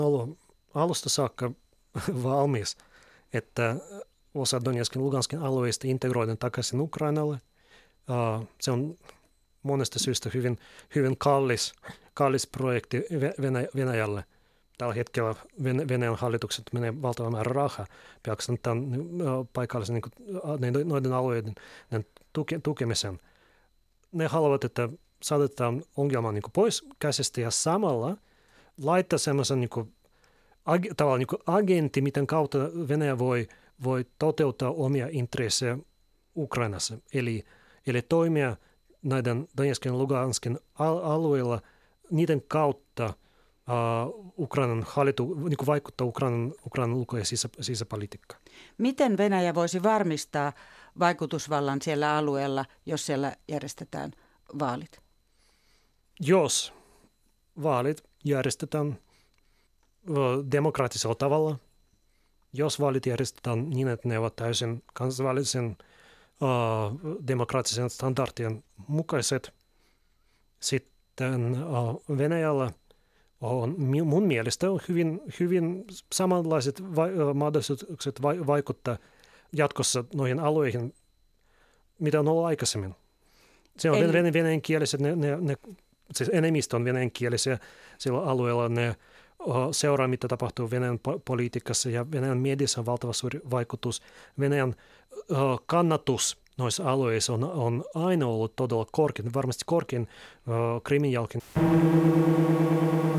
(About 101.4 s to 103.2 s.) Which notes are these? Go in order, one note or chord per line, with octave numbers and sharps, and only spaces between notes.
D#3 E3